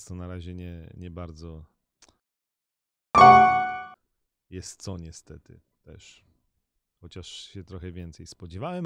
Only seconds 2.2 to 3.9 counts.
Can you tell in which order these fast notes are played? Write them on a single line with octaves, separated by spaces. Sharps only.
D6 C#6 F#5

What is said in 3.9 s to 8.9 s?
jest co niestety też. Chociaż się trochę więcej spodziewałem,